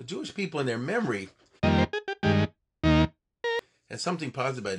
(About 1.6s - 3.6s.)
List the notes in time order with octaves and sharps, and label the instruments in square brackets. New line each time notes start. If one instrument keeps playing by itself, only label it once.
[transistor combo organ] F2 D#3 G3 A#3 D#5
C5
G#4
G4
G2 D#3 G#3 G4
D#2 D#3 A#3 D#4
A#4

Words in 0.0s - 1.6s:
Jewish people in their memory